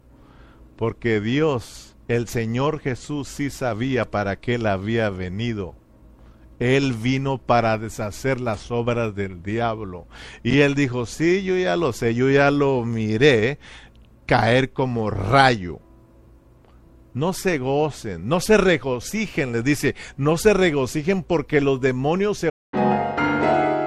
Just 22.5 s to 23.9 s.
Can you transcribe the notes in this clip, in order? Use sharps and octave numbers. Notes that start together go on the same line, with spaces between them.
F#1 F#3 G#3 B3 D#5 G#5
F5
G1 D2 A#3 A#4 F6 C7
D#4 F4 G4 G#4 E5 F#5